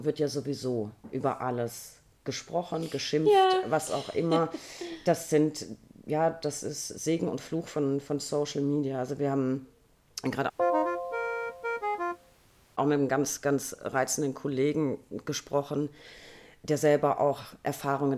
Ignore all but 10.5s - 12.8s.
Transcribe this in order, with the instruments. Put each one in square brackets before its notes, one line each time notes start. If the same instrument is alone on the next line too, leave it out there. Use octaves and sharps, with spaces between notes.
[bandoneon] F4 [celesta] C5 F5 C6
[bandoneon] D#4
F4
A#4
A#4
G#4
F4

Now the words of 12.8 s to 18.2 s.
auch mit einem ganz, ganz reizenden Kollegen gesprochen, der selber auch Erfahrungen